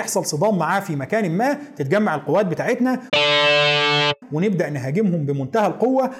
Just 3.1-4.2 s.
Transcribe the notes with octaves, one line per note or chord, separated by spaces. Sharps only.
A4 D5